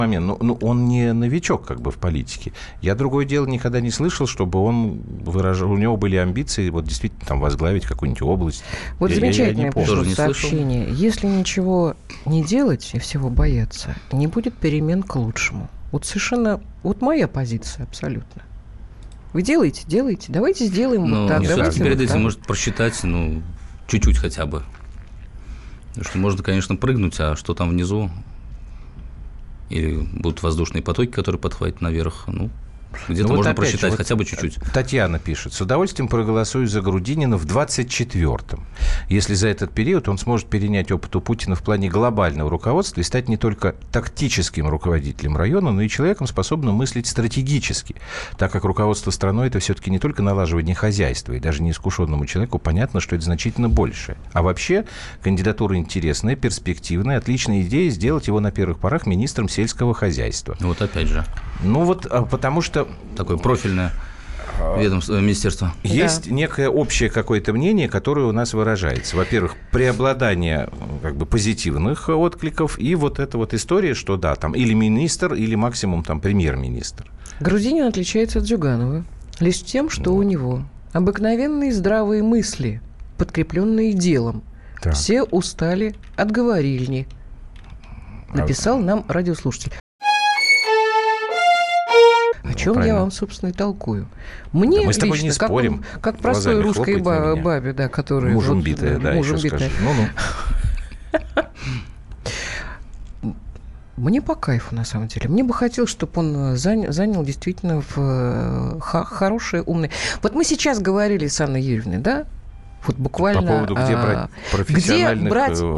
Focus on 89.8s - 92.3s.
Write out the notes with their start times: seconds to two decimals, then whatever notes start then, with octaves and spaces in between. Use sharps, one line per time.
90.04 G#5
90.37 C#7
90.67 A4
91.33 F5
91.90 A#4